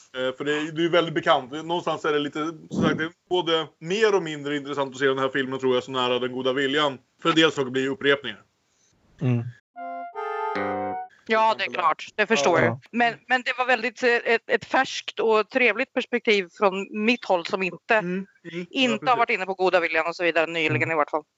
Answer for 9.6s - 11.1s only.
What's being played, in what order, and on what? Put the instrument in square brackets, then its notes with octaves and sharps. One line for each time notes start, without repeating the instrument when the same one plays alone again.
[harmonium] C4 [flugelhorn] F5
[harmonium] G#4 F5 G5 [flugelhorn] A4 [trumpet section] A5
[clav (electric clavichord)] G2 [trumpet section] A#4 F#5 [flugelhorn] C5